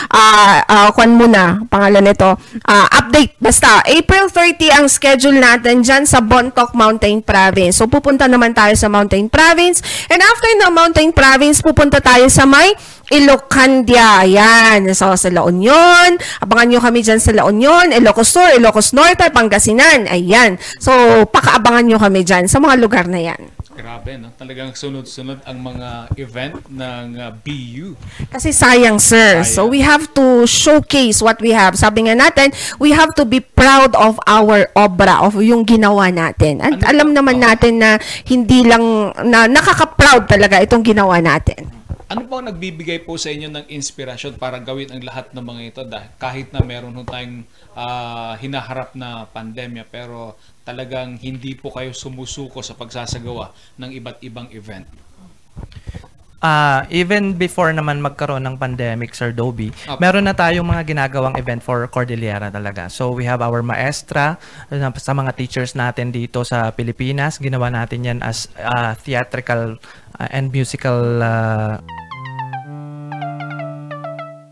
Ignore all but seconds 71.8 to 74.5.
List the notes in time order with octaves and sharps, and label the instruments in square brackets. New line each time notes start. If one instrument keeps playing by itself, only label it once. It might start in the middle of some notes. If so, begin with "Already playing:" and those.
Already playing: [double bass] E2
[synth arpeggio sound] A#5
A5
[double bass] C3 [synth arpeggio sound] C6
[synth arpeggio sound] A#5
A5
G5
[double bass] D3
[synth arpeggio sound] G5
F5
F5
F5
E5
D5
E5
E5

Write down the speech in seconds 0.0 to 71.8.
ah ah, kwan muna, pangalan nito. Ah, update, basta, April 30 ang schedule natin dyan sa Bontoc Mountain Province. So, pupunta naman tayo sa Mountain Province. And after ng Mountain Province, pupunta tayo sa may Ilocandia. Ayan. So, sa La Union. Abangan nyo kami dyan sa La Union, Ilocos Sur, Ilocos Norte, Pangasinan. Ayan. So, pakaabangan nyo kami dyan sa mga lugar na yan. Grabe, no? Talagang sunod-sunod ang mga event ng uh, BU. Kasi sayang, sir. So, we have to showcase what we have. Sabi nga natin, we have to be proud of our obra, of yung ginawa natin. At alam naman natin na hindi lang, na nakaka-proud talaga itong ginawa natin. Ano po ang nagbibigay po sa inyo ng inspirasyon para gawin ang lahat ng mga ito dahil kahit na meron ho tayong ah, hinaharap na pandemya pero talagang hindi po kayo sumusuko sa pagsasagawa ng iba't ibang event? Ah, even before naman magkaroon ng pandemic, Sir Dobie, Opo. meron na tayong mga ginagawang event for Cordillera talaga. So we have our maestra uh, sa mga teachers natin dito sa Pilipinas. Ginawa natin yan as ah, theatrical ah, and musical ah,